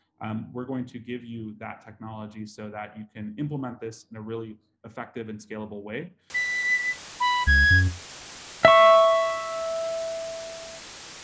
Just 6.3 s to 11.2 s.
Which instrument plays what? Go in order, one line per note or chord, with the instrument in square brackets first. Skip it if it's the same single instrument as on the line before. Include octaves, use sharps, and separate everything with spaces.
[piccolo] B6
B5
[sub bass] C#2 [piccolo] G#6
[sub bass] F#2
[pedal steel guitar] E5 C#6